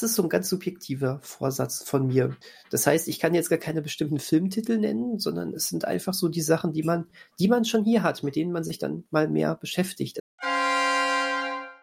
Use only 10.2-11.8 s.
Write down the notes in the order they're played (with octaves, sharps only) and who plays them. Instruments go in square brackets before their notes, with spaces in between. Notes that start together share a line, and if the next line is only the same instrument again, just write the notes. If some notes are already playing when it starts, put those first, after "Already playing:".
[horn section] C#4 C5 F5 G5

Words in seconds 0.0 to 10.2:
ist so ein ganz subjektiver Vorsatz von mir. Das heißt, ich kann jetzt gar keine bestimmten Filmtitel nennen, sondern es sind einfach so die Sachen, die man, die man schon hier hat, mit denen man sich dann mal mehr beschäftigt,